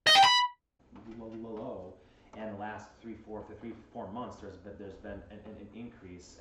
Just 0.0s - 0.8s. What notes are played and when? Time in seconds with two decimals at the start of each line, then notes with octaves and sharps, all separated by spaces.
0.07 D#5
0.15 G5
0.24 B5